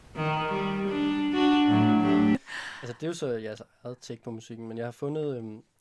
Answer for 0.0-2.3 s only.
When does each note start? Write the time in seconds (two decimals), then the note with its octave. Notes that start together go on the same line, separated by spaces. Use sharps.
0.16 D#3
0.52 G3
0.88 D4
1.33 D4 F#4
1.68 A2 F#3
2.01 A3 D4 G4